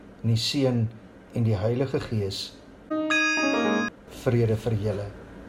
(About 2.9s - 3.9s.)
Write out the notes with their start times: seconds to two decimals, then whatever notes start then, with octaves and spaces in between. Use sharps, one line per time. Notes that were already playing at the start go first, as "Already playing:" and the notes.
Already playing: D#4
3.10 D#6 G#6 D#7
3.37 D#4
3.43 C#4
3.53 A#3
3.65 G#3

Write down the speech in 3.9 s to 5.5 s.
vrede vir julle.